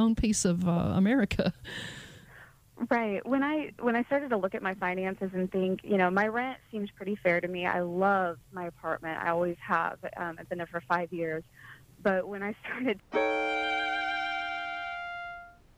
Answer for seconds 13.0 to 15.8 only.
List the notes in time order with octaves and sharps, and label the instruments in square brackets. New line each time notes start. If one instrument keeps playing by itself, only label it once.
[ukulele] D#4 A4 C#5 [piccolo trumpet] F5 [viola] G5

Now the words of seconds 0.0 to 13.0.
own piece of uh, America. Right. When I when I started to look at my finances and think, you know, my rent seems pretty fair to me. I love my apartment. I always have. Um, I've been there for five years. But when I started